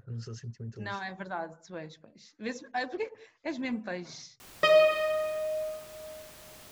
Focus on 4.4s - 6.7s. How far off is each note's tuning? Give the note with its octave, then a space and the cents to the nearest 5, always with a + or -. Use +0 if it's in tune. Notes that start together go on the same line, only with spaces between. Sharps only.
D#5 -5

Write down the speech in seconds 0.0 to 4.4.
Eu não sou sentimentalista. Não, é verdade, tu és peixe. Vês, ah, porque és mesmo peixe.